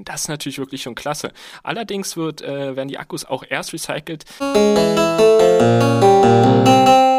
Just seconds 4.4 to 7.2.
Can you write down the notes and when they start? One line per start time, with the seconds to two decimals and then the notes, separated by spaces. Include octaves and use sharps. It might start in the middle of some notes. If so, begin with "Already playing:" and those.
Already playing: C#4
4.55 G#3
4.76 E3
4.97 E4
5.19 A3
5.40 F3
5.60 A#2
5.81 C#4
6.02 G3
6.23 A#2
6.44 C2
6.66 C4
6.86 C4